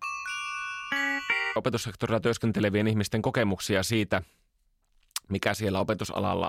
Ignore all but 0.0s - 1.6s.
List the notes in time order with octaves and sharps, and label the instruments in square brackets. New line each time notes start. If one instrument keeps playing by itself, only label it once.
[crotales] C#6 D6 E7
F#6 D7 F7
[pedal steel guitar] C#4 [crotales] B6 F#7
[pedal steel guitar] G4 A#4 [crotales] C7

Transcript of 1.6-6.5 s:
opetussektorilla työskentelevien ihmisten kokemuksia siitä, mikä siellä opetusalalla